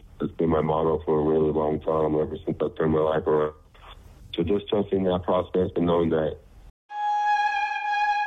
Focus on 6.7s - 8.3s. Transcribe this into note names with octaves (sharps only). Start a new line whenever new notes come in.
G#5
G#5